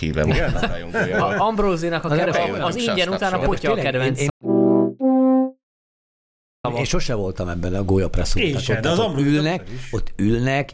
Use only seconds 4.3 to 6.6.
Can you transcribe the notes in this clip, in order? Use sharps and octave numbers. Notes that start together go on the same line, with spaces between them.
B2 G3 E4
C4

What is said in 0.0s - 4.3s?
híve A vagyok. Ambrózinak a bejönnek az ingyen Sasnak után a soha. potya a kedvenc én,